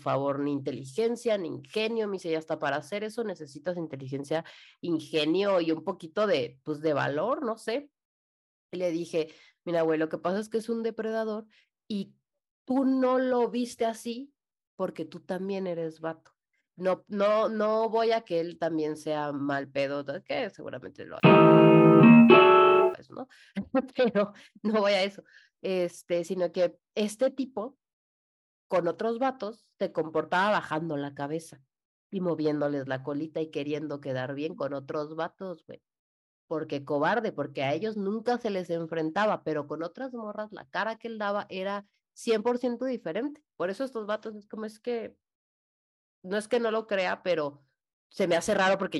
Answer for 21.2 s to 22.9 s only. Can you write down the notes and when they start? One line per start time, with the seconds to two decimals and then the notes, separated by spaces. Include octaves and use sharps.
21.24 D#3 E3 A3 D#4 G4
22.00 D#3 A#3
22.30 F#4 G#4 A4 B4 D5 E5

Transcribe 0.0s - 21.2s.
favor, ni inteligencia, ni ingenio. Me dice, ya hasta para hacer eso necesitas inteligencia, ingenio y un poquito de, pues, de valor, no sé. Y le dije, mira, güey, lo que pasa es que es un depredador y tú no lo viste así porque tú también eres vato. No, no, no voy a que él también sea mal pedo, que seguramente lo